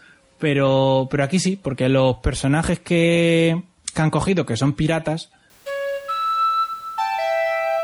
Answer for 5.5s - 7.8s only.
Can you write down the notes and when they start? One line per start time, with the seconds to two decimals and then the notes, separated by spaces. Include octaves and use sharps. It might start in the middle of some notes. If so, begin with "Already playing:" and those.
5.66 C#5
6.08 E6
6.98 G5 A5
7.18 E5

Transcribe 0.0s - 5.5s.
Pero, pero aquí sí, porque los personajes que, que han cogido, que son piratas,